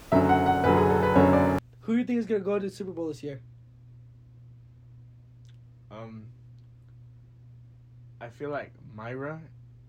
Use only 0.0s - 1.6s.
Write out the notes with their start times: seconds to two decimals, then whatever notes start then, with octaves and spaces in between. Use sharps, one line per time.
0.12 F#1 F#2 D3 F#3 E5
0.29 F#5
0.46 F#5
0.64 F#1 F#2 D3 F#3 B4
0.77 G#4
0.90 A4
1.03 B4
1.15 F#1 F#2 D3 F#3 C#5
1.33 D5